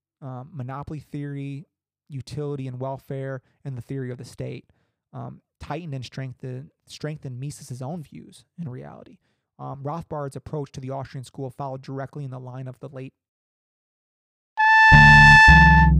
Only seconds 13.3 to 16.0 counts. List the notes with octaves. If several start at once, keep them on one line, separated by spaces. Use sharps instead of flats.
A5
D#1 D3 A3
C2 D#3 F3